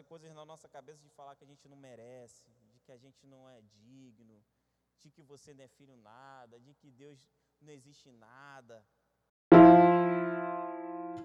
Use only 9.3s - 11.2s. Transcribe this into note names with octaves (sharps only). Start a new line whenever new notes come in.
F3 E4 F4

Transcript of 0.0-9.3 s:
coisas na nossa cabeça de falar que a gente não merece, de que a gente não é digno, de que você não é filho nada, de que Deus não existe nada,